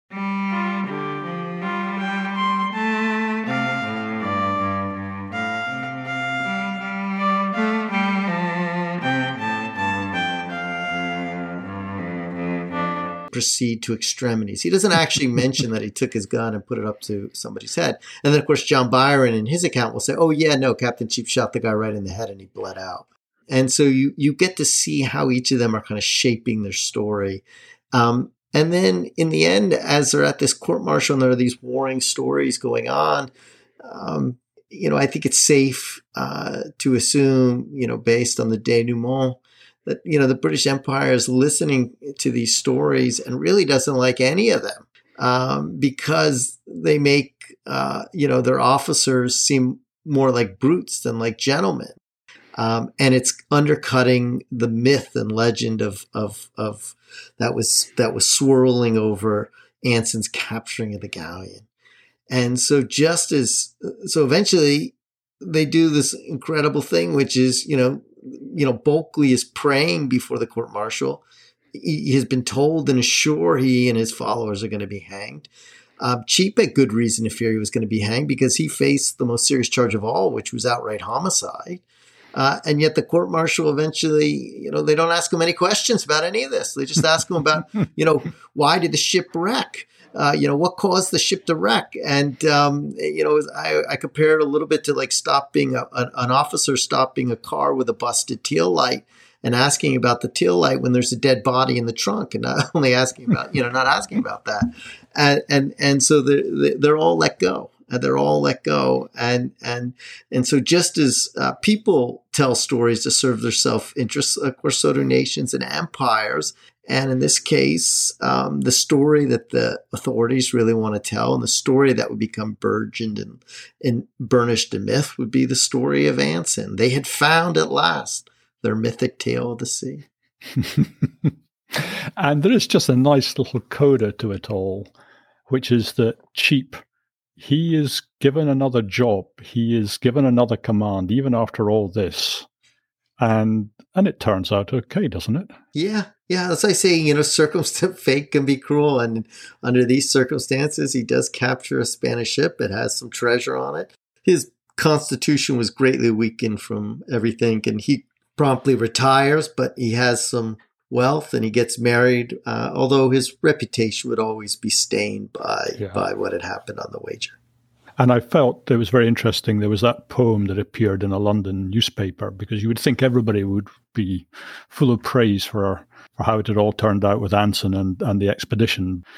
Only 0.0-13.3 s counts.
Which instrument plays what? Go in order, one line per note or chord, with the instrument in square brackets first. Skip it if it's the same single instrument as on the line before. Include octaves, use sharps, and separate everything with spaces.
[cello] G3
[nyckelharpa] F4
[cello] D3 [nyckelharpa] G4
[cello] F3
[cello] G3 [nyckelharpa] F4
[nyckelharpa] G5
C6
[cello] A3 [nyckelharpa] A5
[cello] C3 [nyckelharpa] F5
[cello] A2
[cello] G2 [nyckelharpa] D5
[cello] G2
G2
[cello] A2 [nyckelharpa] F5
[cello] C3
[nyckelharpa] F5
[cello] G3
G3
[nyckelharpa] D5
[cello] A3 [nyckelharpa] F5
[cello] G3 [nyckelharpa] G5
[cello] F3 [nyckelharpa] A5
[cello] C3 [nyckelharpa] G5
[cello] A2 [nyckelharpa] A5
[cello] G2 [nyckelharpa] A5
[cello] F2 [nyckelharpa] G5
[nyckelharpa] F5
[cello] F2
G2
F2
F2
[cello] F2 [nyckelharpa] D4